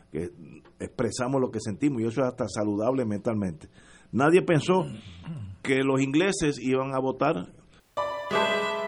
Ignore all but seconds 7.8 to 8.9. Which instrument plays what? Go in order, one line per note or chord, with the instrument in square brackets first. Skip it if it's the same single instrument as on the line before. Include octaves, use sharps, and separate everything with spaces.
[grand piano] D5 B5
[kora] G#3 B4 C5 [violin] E5 [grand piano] A5 D6 B6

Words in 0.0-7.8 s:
que expresamos lo que sentimos y eso es hasta saludable mentalmente. Nadie pensó que los ingleses iban a votar